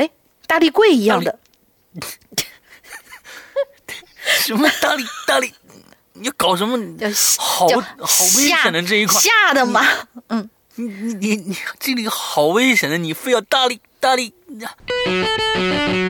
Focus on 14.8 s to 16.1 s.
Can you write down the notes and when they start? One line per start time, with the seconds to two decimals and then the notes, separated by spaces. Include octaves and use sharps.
14.90 B4
15.06 F#3
15.22 A4
15.39 A4
15.55 F#3
15.71 D4
15.87 F#3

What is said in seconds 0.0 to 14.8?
大力柜一样的。什么大力大力？你搞什么？好好危险的这一块，吓的嘛？嗯，你你你你，这里好危险的，你非要大力大力，